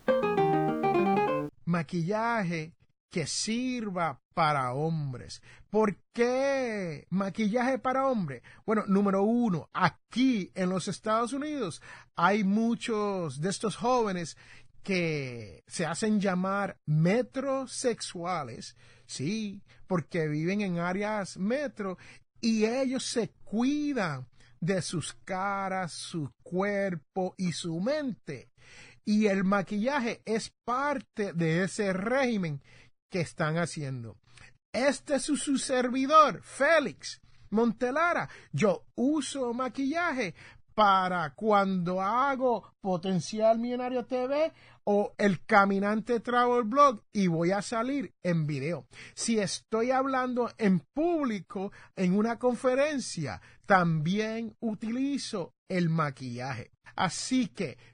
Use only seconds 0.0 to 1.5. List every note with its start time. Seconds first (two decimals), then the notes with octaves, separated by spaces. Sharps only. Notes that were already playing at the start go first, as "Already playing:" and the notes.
0.08 A#3 C5
0.22 F2 G#4
0.37 D#3 G4
0.53 D#4
0.68 A#3
0.83 D2 G4
0.94 F4
0.98 G3
1.06 G4
1.13 D2 G#4
1.27 D3 C5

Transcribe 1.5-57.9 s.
maquillaje que sirva para hombres. ¿Por qué maquillaje para hombres? Bueno, número uno, aquí en los Estados Unidos hay muchos de estos jóvenes que se hacen llamar metrosexuales, sí, porque viven en áreas metro y ellos se cuidan de sus caras, su cuerpo y su mente. Y el maquillaje es parte de ese régimen que están haciendo. Este es su, servidor, Félix Montelara. Yo uso maquillaje para cuando hago Potencial Millonario TV o El Caminante Travel Blog y voy a salir en video. Si estoy hablando en público en una conferencia, también utilizo el maquillaje. Así que